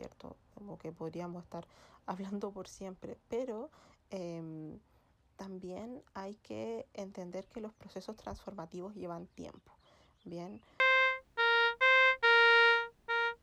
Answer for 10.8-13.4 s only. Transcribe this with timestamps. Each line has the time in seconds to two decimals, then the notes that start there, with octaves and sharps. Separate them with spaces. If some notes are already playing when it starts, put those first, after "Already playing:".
Already playing: C5
11.39 A#4
11.81 C5
12.23 A#4
13.09 A#4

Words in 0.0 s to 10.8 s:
¿cierto? Como que podríamos estar hablando por siempre, pero también hay que entender que los procesos transformativos llevan tiempo. Bien,